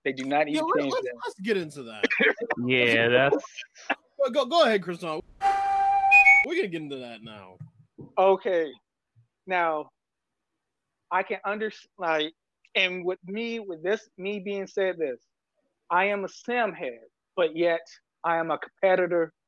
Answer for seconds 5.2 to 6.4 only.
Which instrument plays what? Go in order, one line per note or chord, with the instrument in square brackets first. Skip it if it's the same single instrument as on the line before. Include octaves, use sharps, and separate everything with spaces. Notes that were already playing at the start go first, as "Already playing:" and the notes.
[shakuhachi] G5
[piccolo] D#7
C#7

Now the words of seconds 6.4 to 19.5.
We're gonna get into that now. Okay. Now, I can understand, like, and with me, with this, me being said this, I am a sim head, but yet I am a competitor